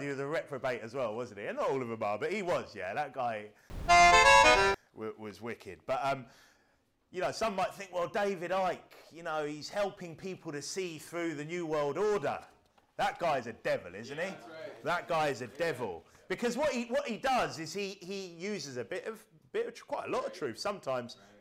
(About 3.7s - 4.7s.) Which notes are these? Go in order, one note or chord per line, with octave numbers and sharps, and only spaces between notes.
F3 F4 F5
A4 C5
C#5 A5 B5
B3 D#4
G3 G4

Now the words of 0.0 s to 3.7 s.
He was a reprobate as well, wasn't he? And not all of them are, but he was, yeah. That guy